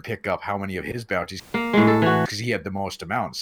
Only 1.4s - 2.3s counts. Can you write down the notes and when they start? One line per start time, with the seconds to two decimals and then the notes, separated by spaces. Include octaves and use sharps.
1.54 A#3
1.73 A2 G#3
1.87 A4
2.02 E3 F#4